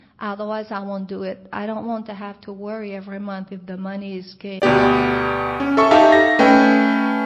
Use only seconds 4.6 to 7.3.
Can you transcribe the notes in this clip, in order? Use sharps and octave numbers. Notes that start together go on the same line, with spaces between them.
D2 B2 B3 G4 D5
C#4
A4 E5 C#6
D#4 G4 A4 E5 F5 A5
A#6
A3 C#4 B4 D#5 G5